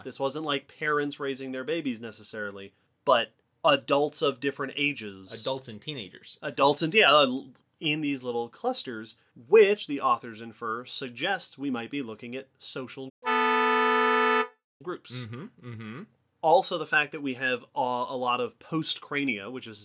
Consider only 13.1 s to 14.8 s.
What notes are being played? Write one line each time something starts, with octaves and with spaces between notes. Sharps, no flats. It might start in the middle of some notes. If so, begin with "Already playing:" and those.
B3 A4